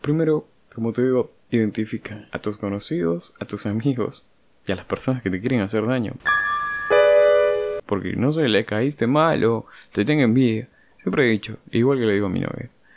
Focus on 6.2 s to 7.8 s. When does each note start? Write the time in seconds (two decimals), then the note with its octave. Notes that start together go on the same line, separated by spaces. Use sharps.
6.26 D6 G#6 A6
6.90 G#4 B4 D5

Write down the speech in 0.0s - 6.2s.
Primero, como te digo, identifica a tus conocidos, a tus amigos y a las personas que te quieren hacer daño.